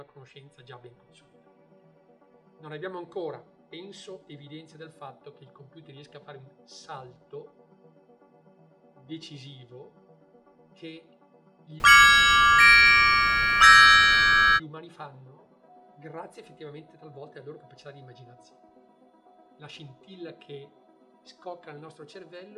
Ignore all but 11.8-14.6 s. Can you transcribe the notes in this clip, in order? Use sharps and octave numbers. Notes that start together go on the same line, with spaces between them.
D6 F6 G#6 C#7 F#7
A#6 D7
D#6 E6 G6 G#6 A#6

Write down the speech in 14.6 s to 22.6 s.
umani fanno grazie effettivamente talvolta alla loro capacità di immaginazione. La scintilla che scocca nel nostro cervello